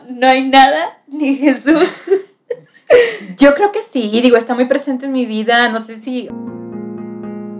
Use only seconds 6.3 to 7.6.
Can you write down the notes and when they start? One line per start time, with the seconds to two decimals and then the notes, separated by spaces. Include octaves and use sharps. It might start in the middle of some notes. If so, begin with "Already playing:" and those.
Already playing: A#2 G#3 A#3 C4
6.47 A#2 F3 F4
6.72 G#3
6.98 G#3
7.23 G#3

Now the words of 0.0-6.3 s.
no hay nada, ni Jesús. Yo creo que sí, y digo, está muy presente en mi vida, no sé si,